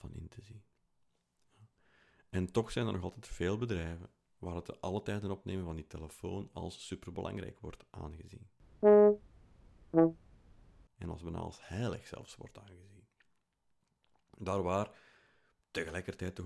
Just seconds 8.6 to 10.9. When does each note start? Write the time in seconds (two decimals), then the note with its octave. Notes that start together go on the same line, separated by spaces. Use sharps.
8.83 G#3
9.95 E3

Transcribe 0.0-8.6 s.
van in te zien. En toch zijn er nog altijd veel bedrijven waar het alle tijden opnemen van die telefoon als superbelangrijk wordt aangezien.